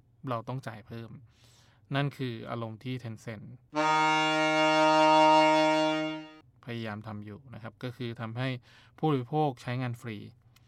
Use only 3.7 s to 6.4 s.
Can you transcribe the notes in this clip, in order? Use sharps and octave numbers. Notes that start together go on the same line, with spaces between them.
D#3 D#4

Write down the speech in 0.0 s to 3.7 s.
เราต้องจ่ายเพิ่ม นั่นคืออารมณ์ที่ Tencent